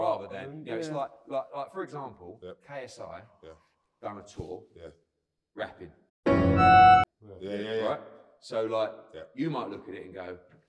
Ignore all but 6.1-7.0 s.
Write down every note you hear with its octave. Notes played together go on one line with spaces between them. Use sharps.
F1 G2 E3 C#4
F#5 E6